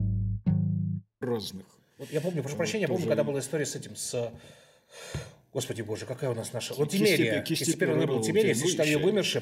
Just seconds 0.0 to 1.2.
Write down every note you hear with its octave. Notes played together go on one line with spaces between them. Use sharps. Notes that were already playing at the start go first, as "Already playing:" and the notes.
Already playing: G#1 G#2 F#3
G#2 D#3 F#3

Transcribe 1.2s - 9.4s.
разных. Вот я помню, прошу прощения, я помню, когда была история с этим, с Господи боже, какая у нас наша... Вот Тимерия. Кистеперная была Тимерия, все считали ее вымершей,